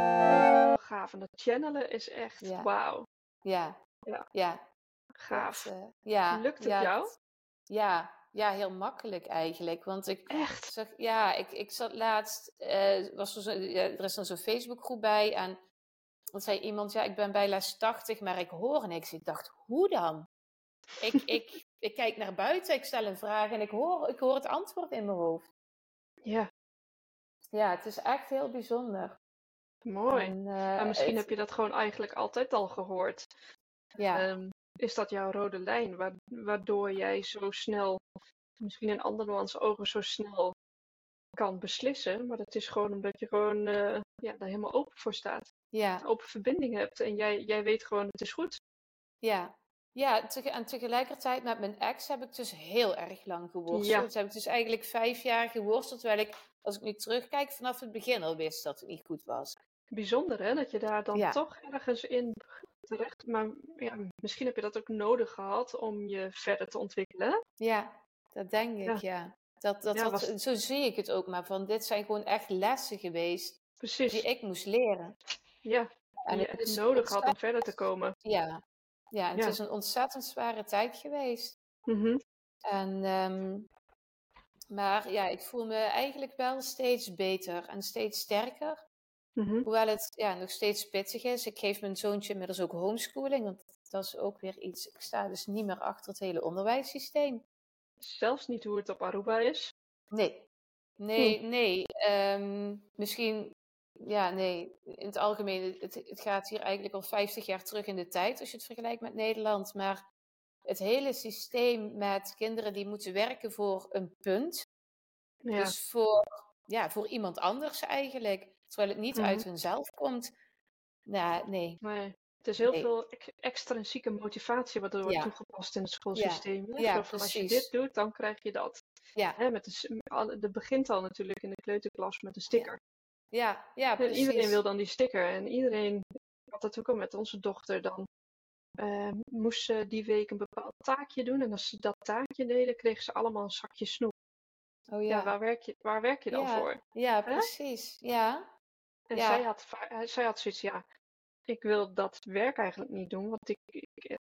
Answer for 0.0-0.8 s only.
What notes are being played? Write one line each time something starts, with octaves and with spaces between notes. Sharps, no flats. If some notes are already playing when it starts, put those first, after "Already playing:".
Already playing: F3 A#3 G5 A5
C#4 E5
F5
F#5
G5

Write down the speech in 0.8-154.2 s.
gaaf. En dat channelen is echt ja. wauw. Ja. Ja. ja. Gaaf. Dat, uh, ja. Lukt het ja, jou? Ja, ja, heel makkelijk eigenlijk. Want ik echt zeg, ja, ik, ik zat laatst, uh, was er, zo, er is dan zo'n Facebookgroep bij en dan zei iemand, ja, ik ben bij les 80, maar ik hoor niks. Ik dacht, hoe dan? Ik, ik, ik kijk naar buiten, ik stel een vraag en ik hoor, ik hoor het antwoord in mijn hoofd. Ja. Ja, het is echt heel bijzonder. Mooi. En, uh, misschien heb je dat gewoon eigenlijk altijd al gehoord. Ja. Um, is dat jouw rode lijn, waardoor jij zo snel, misschien in andermans ogen zo snel kan beslissen. Maar dat is gewoon omdat je gewoon uh, ja, daar helemaal open voor staat. Ja. Open verbinding hebt en jij, jij weet gewoon het is goed. Ja, ja, en tegelijkertijd met mijn ex heb ik dus heel erg lang geworsteld. Ja. Dus heb ik dus eigenlijk vijf jaar geworsteld, terwijl ik, als ik nu terugkijk, vanaf het begin al wist dat het niet goed was. Bijzonder hè, dat je daar dan toch ergens in terecht... Maar ja, misschien heb je dat ook nodig gehad om je verder te ontwikkelen. Ja, Dat denk ik, ja. Dat, dat, dat, Zo zie ik het ook maar. Van, dit zijn gewoon echt lessen geweest Precies. die ik moest leren. Ja, en het is nodig had om verder te komen. Ja, ja, het is een ontzettend zware tijd geweest. Mm En, um, maar ja, ik voel me eigenlijk wel steeds beter en steeds sterker. Mm Hoewel het ja, nog steeds pittig is. Ik geef mijn zoontje inmiddels ook homeschooling, want dat is ook weer iets. Ik sta dus niet meer achter het hele onderwijssysteem. Zelfs niet hoe het op Aruba is? Nee. Nee, hm. nee. Um, misschien ja, nee. In het algemeen, het, het gaat hier eigenlijk al 50 jaar terug in de tijd als je het vergelijkt met Nederland. Maar het hele systeem met kinderen die moeten werken voor een punt. Ja. Dus voor, ja, voor iemand anders eigenlijk. Terwijl het niet mhm. uit hunzelf komt. Nou, nee. nee. Het is heel veel extrinsieke motivatie wat er wordt toegepast in het schoolsysteem. Ja, ja Als je dit doet, dan krijg je dat. Ja. Hè, met de, de begint al natuurlijk in de kleuterklas met een sticker. Ja, ja precies. En iedereen wil dan die sticker. En iedereen, had dat ook al met onze dochter, dan uh, moest ze die week een bepaald taakje doen. En als ze dat taakje deden, kregen ze allemaal een zakje snoep. Oh ja. ja waar, werk je, waar werk je dan ja. voor? Ja, precies. Ja. En Zij, had, zij had zoiets, ja, ik wil dat werk eigenlijk niet doen, want ik, ik,